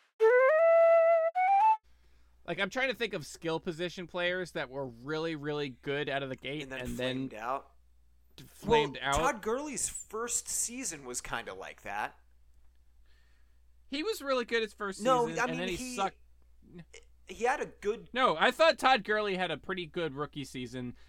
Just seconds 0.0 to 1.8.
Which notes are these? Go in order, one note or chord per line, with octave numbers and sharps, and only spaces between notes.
A4
B4
C5
D#5
E5
F#5
G5
A5